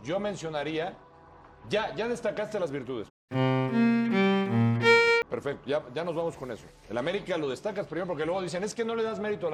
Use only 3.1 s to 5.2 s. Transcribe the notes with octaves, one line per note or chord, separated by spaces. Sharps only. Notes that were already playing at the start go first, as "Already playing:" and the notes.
C3
A#3
G3
A#2
A#4